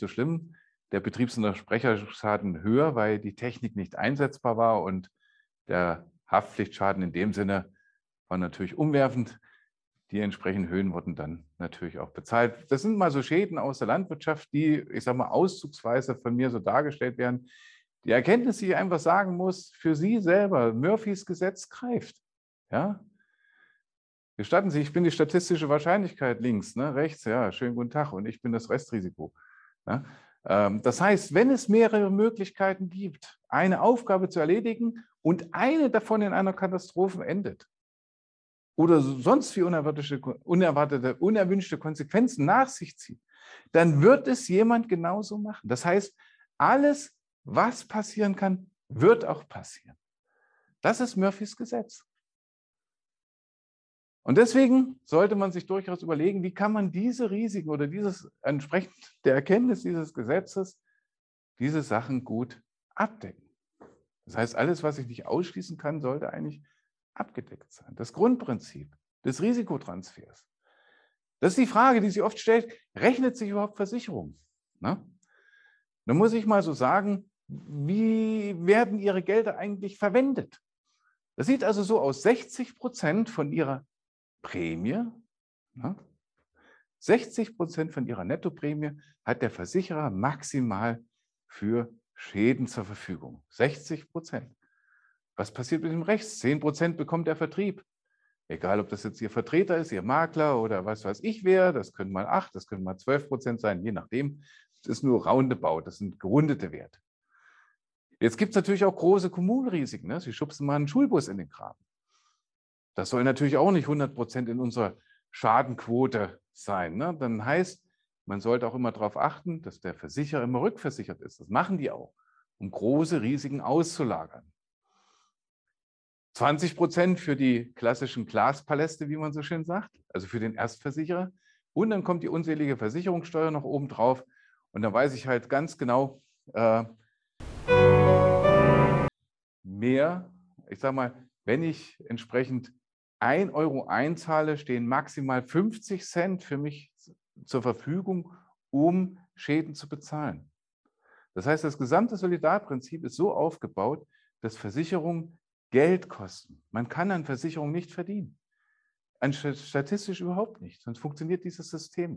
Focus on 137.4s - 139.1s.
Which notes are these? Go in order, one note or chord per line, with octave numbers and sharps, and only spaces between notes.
G2 D3 F#3 B4
C#5
D2 C#3 E3 G3 D5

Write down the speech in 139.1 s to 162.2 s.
mehr, ich sage mal, wenn ich entsprechend 1 Euro einzahle, stehen maximal 50 Cent für mich zur Verfügung, um Schäden zu bezahlen. Das heißt, das gesamte Solidarprinzip ist so aufgebaut, dass Versicherungen Geld kosten. Man kann an Versicherungen nicht verdienen. An statistisch überhaupt nicht, sonst funktioniert dieses System